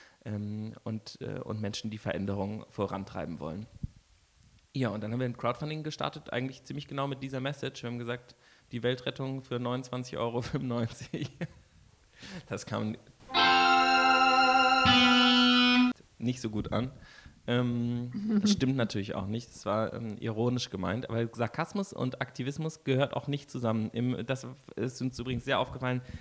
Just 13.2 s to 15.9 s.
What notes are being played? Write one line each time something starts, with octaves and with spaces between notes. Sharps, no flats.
C4 F4 A4 C5 E6 F6
B3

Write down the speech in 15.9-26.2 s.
nicht so gut an. Ähm, das stimmt natürlich auch nicht. Das war ähm, ironisch gemeint. Aber Sarkasmus und Aktivismus gehört auch nicht zusammen. Im, das ist uns übrigens sehr aufgefallen.